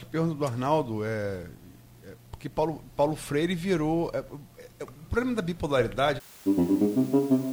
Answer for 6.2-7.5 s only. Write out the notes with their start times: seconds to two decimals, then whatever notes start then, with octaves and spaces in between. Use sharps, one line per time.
6.46 G2
6.57 F2
6.68 G2
6.80 G#2
6.96 C3
7.13 C#3
7.30 C3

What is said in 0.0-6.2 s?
que a pergunta do Arnaldo é. é porque Paulo, Paulo Freire virou. É, o problema da bipolaridade